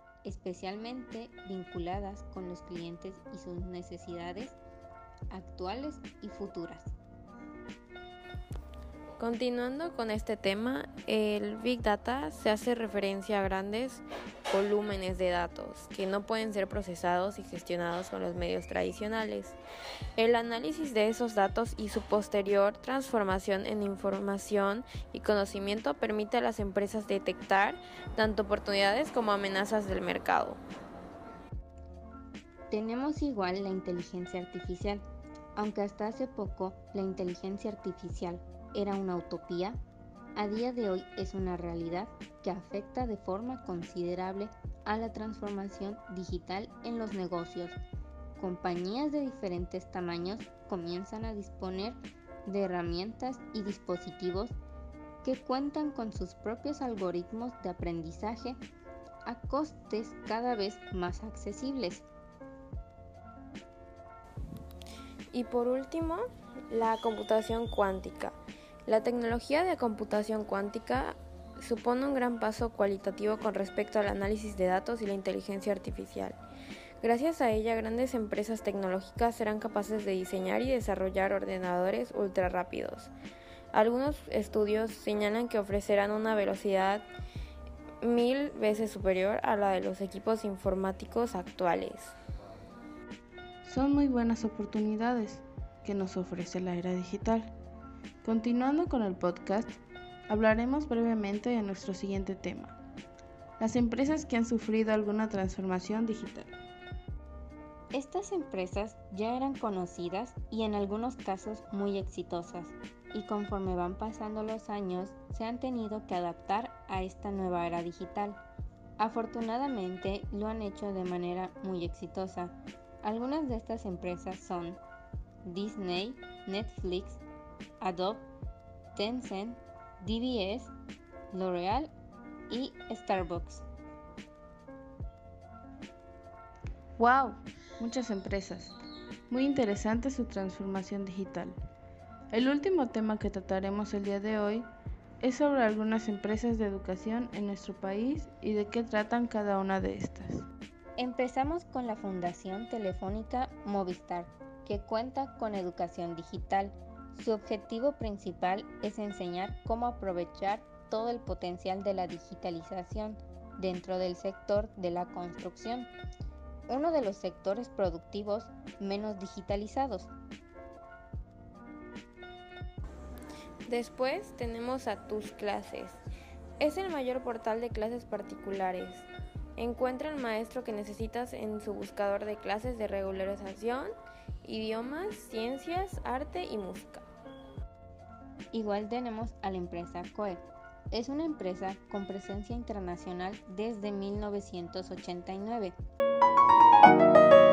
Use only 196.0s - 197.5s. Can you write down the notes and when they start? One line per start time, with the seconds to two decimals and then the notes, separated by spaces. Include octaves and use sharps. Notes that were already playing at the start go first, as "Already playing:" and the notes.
Already playing: A#3 C#5
196.22 B5
196.37 C#6
196.49 A#5
196.60 A#5
196.72 G#5
196.83 D#3 F#3 A#3 D#4 F#5
196.99 E5
197.15 D#5
197.31 C#5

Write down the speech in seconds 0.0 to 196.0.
especialmente vinculadas con los clientes y sus necesidades actuales y futuras. Continuando con este tema, el Big Data se hace referencia a grandes volúmenes de datos que no pueden ser procesados y gestionados con los medios tradicionales. El análisis de esos datos y su posterior transformación en información y conocimiento permite a las empresas detectar tanto oportunidades como amenazas del mercado. Tenemos igual la inteligencia artificial, aunque hasta hace poco la inteligencia artificial era una utopía, a día de hoy es una realidad que afecta de forma considerable a la transformación digital en los negocios. Compañías de diferentes tamaños comienzan a disponer de herramientas y dispositivos que cuentan con sus propios algoritmos de aprendizaje a costes cada vez más accesibles. Y por último, la computación cuántica. La tecnología de computación cuántica supone un gran paso cualitativo con respecto al análisis de datos y la inteligencia artificial. Gracias a ella, grandes empresas tecnológicas serán capaces de diseñar y desarrollar ordenadores ultra rápidos. Algunos estudios señalan que ofrecerán una velocidad mil veces superior a la de los equipos informáticos actuales. Son muy buenas oportunidades que nos ofrece la era digital. Continuando con el podcast, hablaremos brevemente de nuestro siguiente tema, las empresas que han sufrido alguna transformación digital. Estas empresas ya eran conocidas y en algunos casos muy exitosas, y conforme van pasando los años se han tenido que adaptar a esta nueva era digital. Afortunadamente lo han hecho de manera muy exitosa. Algunas de estas empresas son Disney, Netflix, Adobe, Tencent, DBS, L'Oreal y Starbucks. ¡Wow! Muchas empresas. Muy interesante su transformación digital. El último tema que trataremos el día de hoy es sobre algunas empresas de educación en nuestro país y de qué tratan cada una de estas. Empezamos con la Fundación Telefónica Movistar, que cuenta con educación digital su objetivo principal es enseñar cómo aprovechar todo el potencial de la digitalización dentro del sector de la construcción, uno de los sectores productivos menos digitalizados. Después tenemos a Tus Clases. Es el mayor portal de clases particulares. Encuentra el maestro que necesitas en su buscador de clases de regularización idiomas, ciencias, arte y música. Igual tenemos a la empresa COE. Es una empresa con presencia internacional desde 1989.